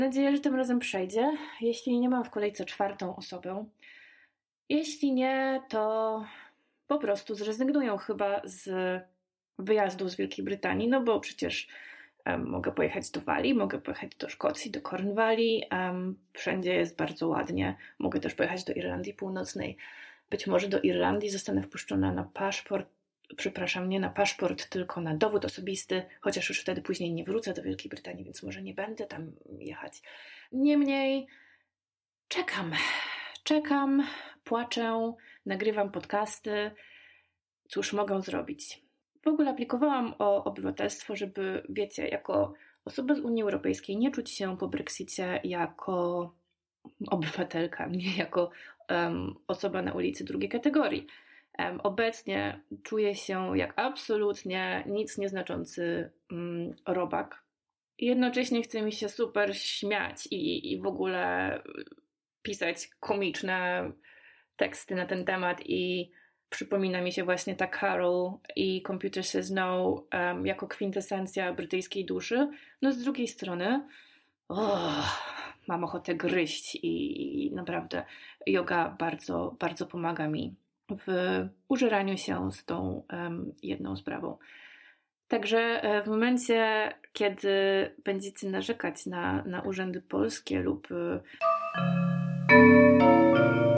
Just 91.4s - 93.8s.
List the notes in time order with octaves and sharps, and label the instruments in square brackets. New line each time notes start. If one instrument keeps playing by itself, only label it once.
[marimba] E5 D6 D#6
C#3 F3
G2 B3 C#4 A4 D5 A6
E4 C#5 F5 A#5
A#2 C#3 F4 D5